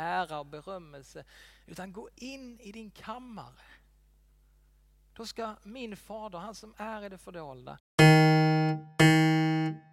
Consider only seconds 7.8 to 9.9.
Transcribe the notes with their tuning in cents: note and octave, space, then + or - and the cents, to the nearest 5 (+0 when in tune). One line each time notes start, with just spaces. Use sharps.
D#3 +10
D#3 +30